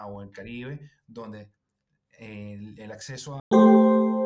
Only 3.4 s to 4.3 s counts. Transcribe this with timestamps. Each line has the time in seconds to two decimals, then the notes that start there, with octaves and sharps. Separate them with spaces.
3.51 A3 G4 C5